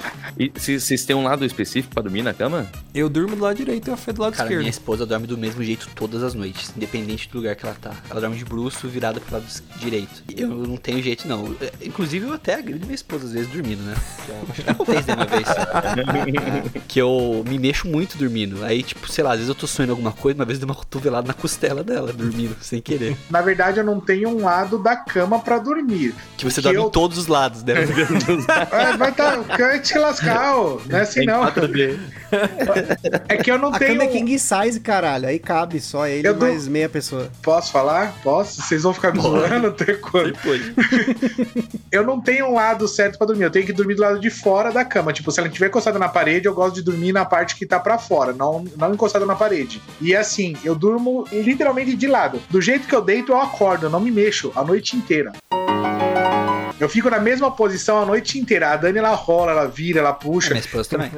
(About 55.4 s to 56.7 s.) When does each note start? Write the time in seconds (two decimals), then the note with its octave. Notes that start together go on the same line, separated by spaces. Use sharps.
55.51 F#3 A#5
55.67 G#2 A#5
55.84 G#2 F#5
55.99 F#3 G#5
56.16 F#3 F#5
56.25 A#5
56.32 G#2 G#5
56.47 B5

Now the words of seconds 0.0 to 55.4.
E se- vocês têm um lado específico pra dormir na cama? Eu durmo do lado direito e a Fê do lado Cara, esquerdo. minha esposa dorme do mesmo jeito todas as noites, independente do lugar que ela tá. Ela dorme de bruço, virada pro lado direito. Eu não tenho jeito, não. É, Inclusive, eu até agrido minha esposa às vezes dormindo, né? Acho que isso daí uma vez. que eu me mexo muito dormindo. Aí, tipo, sei lá, às vezes eu tô sonhando alguma coisa, uma vez eu dei uma cotovelada na costela dela, dormindo, sem querer. Na verdade, eu não tenho um lado da cama pra dormir. Que você dorme eu- em todos os lados, né? É, vai tá, quer te lascar, ô. não é assim não. É que eu não A tenho. cama é king size, caralho. Aí cabe só ele Eu dou- mais meia pessoa. Posso falar? Posso? Vocês vão ficar me zoando até quando? Depois. Eu não tenho um lado certo pra dormir. Eu tenho que dormir do lado de fora da cama. Tipo, se ela estiver encostada na parede, eu gosto de dormir na parte que tá pra fora, não, não encostada na parede. E assim, eu durmo literalmente de lado. Do jeito que eu deito, eu acordo, eu não me mexo a noite inteira.